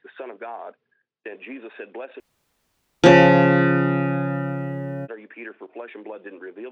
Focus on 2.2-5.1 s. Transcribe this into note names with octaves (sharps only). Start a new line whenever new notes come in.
C#3 F3